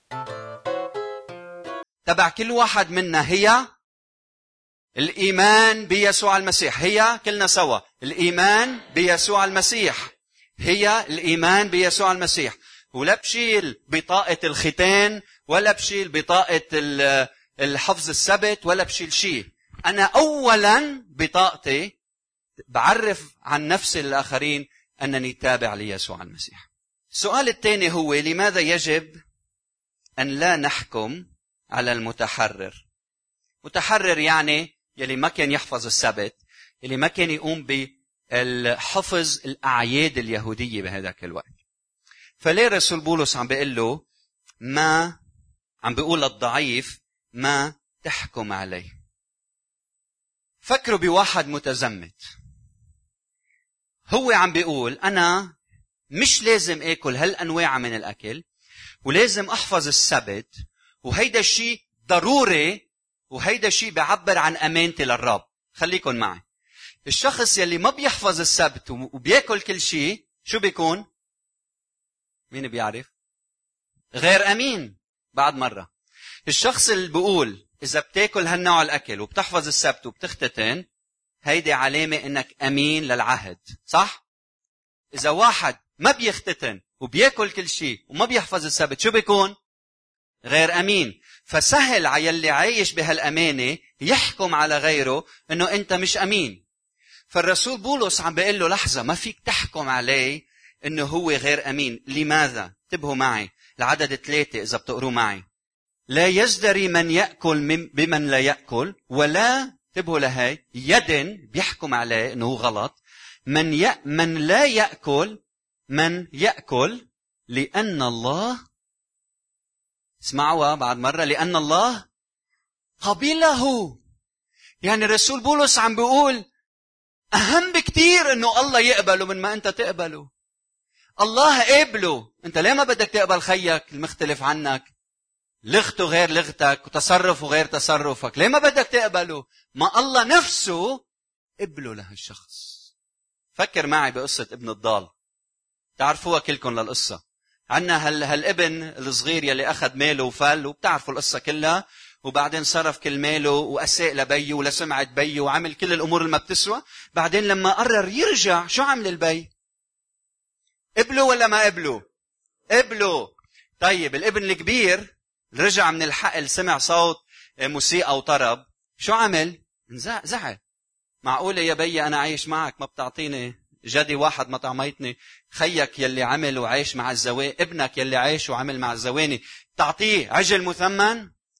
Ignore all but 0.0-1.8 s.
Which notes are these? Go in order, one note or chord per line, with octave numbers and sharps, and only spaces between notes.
C3 A3 A5
A2 C5 D5
E3 F#4 C5 C#5
G#4 C5 E5
F3
E4 F4 B4 C#5